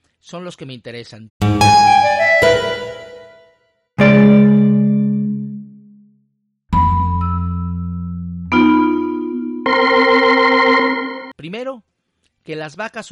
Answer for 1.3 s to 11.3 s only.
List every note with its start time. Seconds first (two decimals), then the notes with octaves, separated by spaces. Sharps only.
1.42 G#2
1.61 G#5
1.84 G5
2.03 D5
2.18 E5
2.42 A#4 B4
3.98 C#3 G#3 D5
6.73 F2 B5
7.21 E6
8.52 B3 D#4 F4
9.66 C4 A#4 C6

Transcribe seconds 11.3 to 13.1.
Primero, que las vacas